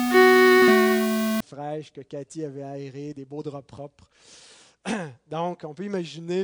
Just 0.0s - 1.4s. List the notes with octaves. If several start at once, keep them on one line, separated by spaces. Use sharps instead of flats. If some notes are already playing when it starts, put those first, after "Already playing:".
Already playing: B3
F#4
B3
A3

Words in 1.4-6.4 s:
fraîche que Cathy avait aérée, des beaux draps propres. Donc, on peut imaginer